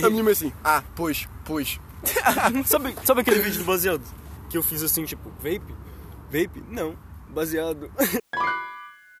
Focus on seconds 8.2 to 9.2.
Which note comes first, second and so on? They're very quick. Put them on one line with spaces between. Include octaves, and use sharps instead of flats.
G#6 B5 D6 C7 F#6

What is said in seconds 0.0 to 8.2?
A minha mãe assim, ah, pois, pois. sabe, sabe aquele vídeo do baseado? Que eu fiz assim, tipo, vape? Vape? Não, baseado.